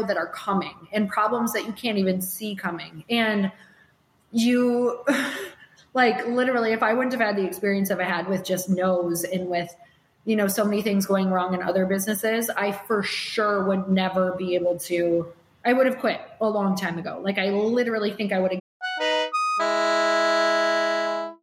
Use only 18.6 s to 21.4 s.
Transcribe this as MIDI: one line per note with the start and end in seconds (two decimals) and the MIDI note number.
18.82 18.96 78
19.00 19.24 63
19.00 19.24 71
19.34 19.57 87
19.60 21.28 56
19.60 21.28 64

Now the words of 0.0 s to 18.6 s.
that are coming and problems that you can't even see coming. And you, like literally if i wouldn't have had the experience that i had with just no's and with you know so many things going wrong in other businesses i for sure would never be able to i would have quit a long time ago like i literally think i would have